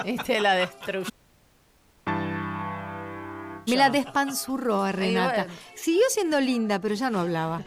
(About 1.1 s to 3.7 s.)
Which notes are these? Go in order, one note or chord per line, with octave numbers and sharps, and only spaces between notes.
G2 E3 A5 C#6 A6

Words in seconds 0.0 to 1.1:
Este la destruyó.